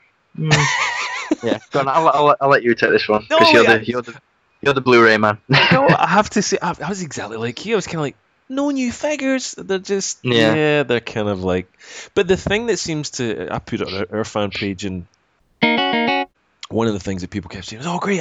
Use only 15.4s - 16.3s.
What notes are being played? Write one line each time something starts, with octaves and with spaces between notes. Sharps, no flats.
A#3 D#4
C#4 F#4
A#3 D#4
C#4 F#4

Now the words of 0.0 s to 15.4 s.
Mm. yeah, go on. I'll, I'll, I'll, let you take this one because no, you're, yeah. the, you're the you're the Blu-ray man. no, I have to say, I, I was exactly like you. I was kind of like, no new figures. They're just yeah. yeah. they're kind of like. But the thing that seems to I put it on our, our fan page and